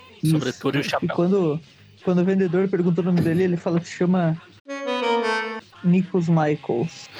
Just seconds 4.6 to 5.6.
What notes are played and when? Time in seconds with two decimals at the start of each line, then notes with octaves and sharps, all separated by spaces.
4.68 C#4
4.85 B3
5.02 A#3
5.20 A3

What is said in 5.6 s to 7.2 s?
Nikos Michaels.